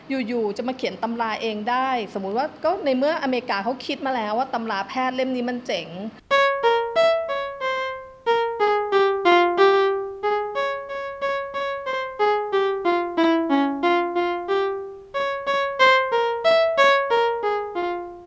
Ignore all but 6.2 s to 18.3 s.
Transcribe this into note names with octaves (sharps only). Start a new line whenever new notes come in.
C#5
A#4
E5
C#5
C5
A#4
G#4
G4
F4
G4
G#4
C#5
C#5
C#5
C#5
C5
G#4
G4
F4
E4
C#4
F4
F4
G4
C#5
C#5
C5
A#4
E5
C#5
A#4
G#4
F4